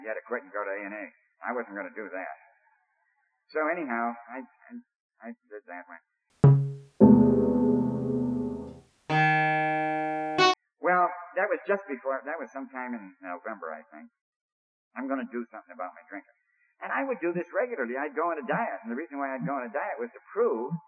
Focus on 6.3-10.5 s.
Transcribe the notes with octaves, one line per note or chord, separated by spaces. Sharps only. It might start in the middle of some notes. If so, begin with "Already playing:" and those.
C#3
E2 C3 G#3 A3 B3
D#3
F#4